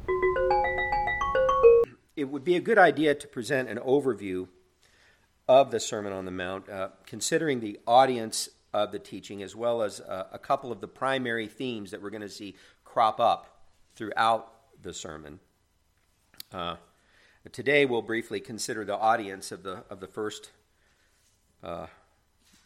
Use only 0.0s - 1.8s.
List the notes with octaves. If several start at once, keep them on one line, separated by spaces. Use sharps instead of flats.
F#4
F#4
C5
G#5
F5
F5
G#5
F5
C#6
C5
C#6
A#4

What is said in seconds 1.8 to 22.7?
it would be a good idea to present an overview of the Sermon on the Mount, uh, considering the audience of the teaching, as well as uh, a couple of the primary themes that we're going to see crop up throughout the sermon. Uh, today, we'll briefly consider the audience of the of the first uh,